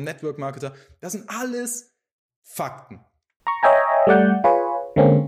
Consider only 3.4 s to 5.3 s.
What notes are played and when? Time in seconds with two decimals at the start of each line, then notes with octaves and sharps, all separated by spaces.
3.47 A#5 C#6
3.63 C#5 D#5 E5 G5 G#5 A#5
4.07 G3 A3 D5 F#5 G6
4.44 F4 G#4 B4 C#5
4.96 D3 G#3 A#3 C4 C#4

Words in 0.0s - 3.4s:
Network-Marketer, das sind alles Fakten.